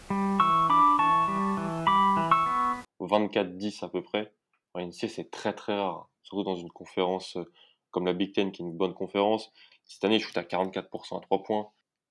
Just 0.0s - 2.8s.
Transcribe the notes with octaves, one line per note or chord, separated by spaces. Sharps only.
G3
E3 C#6 E6
D4 B5 D6
E3 A5 C#6
G3
E3
G3 B5 D6
E3
C#6 E6
B3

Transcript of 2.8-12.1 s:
24-10 à peu près. En NCAA, c'est très très rare. Surtout dans une conférence euh, comme la Big Ten, qui est une bonne conférence. Cette année, il shoot à 44% à 3 points.